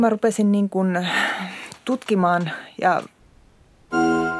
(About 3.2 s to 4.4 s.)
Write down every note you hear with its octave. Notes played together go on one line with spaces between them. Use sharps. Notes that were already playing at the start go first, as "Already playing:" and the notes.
E2 F#5 C6 F6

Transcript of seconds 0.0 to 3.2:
mä rupesin niin kuin tutkimaan ja